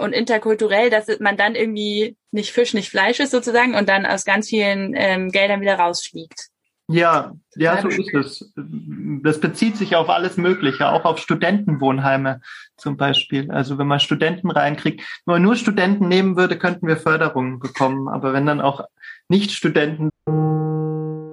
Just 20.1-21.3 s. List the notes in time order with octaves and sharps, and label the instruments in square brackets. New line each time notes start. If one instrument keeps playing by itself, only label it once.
[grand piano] D#3